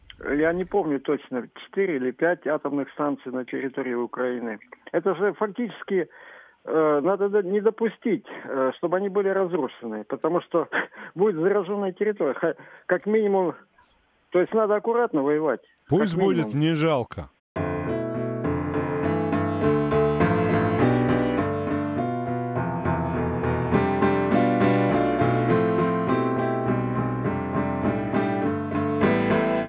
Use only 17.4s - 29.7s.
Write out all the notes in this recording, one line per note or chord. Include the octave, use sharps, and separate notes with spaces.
G1 F2 D3
B2 A3 E4
B2 A3 E4
F1 F2 D3
F1 F2 D3
G2 E3 A3
G2 E3 A3
D2 D3 A3
D2 D3 A3
A1 G2 F3 A3
A1 G2 F3 A3
B1 B2 B3 D4 G4
B1 B2 B3 D4 G4
G2 D3 A3 D4
G2 D3 A3 D4
B2 B3 F4
B2 B3 F4
E1 E2 C3 F3
E1 E2 C3 F3
F1 E2 B2
F1 E2 B2
F2 C3 G3 D4 G4
F2 C3 G3 D4 G4
B2 G3 B3 D4 F4
B2 G3 B3 D4 F4
B1 B2 A3 D4 F4
B1 B2 A3 D4 F4
A2 F3 A3 C4
A2 F3 A3 C4
B2 A3 C4 E4 G4
B2 A3 C4 E4 G4
B1 B2 G3 C4
B1 B2 G3 C4
F2 C3 G3 D4
F2 C3 G3 D4
B1 A2 G3 D4 G4
B1 A2 G3 D4 G4
G2 D3 A3
G2 D3 A3
A1 A2 G3 B3 E4
A1 A2 G3 B3 E4